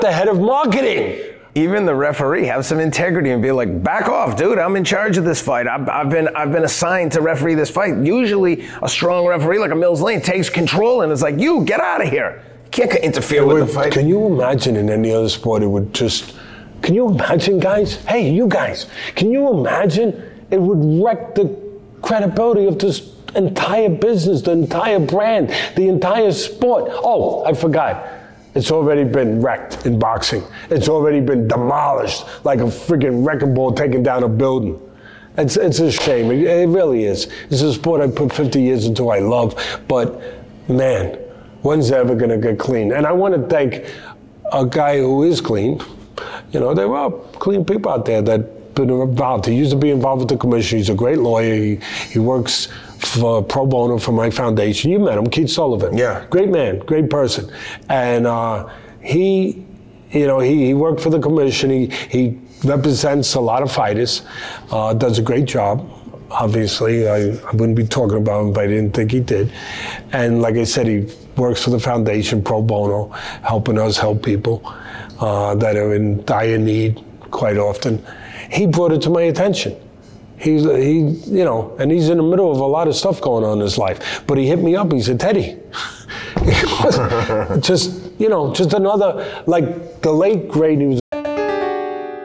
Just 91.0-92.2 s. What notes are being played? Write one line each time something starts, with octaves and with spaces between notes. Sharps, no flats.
D4
D4
G#4
G4
F#4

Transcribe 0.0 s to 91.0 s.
the head of marketing. even the referee have some integrity and be like, back off, dude. I'm in charge of this fight. I've, I've been I've been assigned to referee this fight. Usually, a strong referee like a Mills Lane takes control and is like, you get out of here. You can't interfere with the fight. Can you imagine in any other sport it would just? Can you imagine, guys? Hey, you guys, can you imagine? It would wreck the credibility of this entire business, the entire brand, the entire sport. Oh, I forgot. It's already been wrecked in boxing. It's already been demolished like a freaking wrecking ball taking down a building. It's, it's a shame. It, it really is. It's a sport I put 50 years into I love, but man, when's it ever going to get clean? And I want to thank a guy who is clean. You know, there were clean people out there that been involved. He used to be involved with the commission. He's a great lawyer. He, he works for pro bono for my foundation. You met him, Keith Sullivan. Yeah. Great man, great person. And uh, he, you know, he, he worked for the commission. He, he represents a lot of fighters, uh, does a great job. Obviously, I, I wouldn't be talking about him if I didn't think he did. And like I said, he works for the foundation pro bono, helping us help people uh, that are in dire need quite often. He brought it to my attention. He's, he, you know, and he's in the middle of a lot of stuff going on in his life. But he hit me up. He said, Teddy, just, you know, just another, like the late great, he was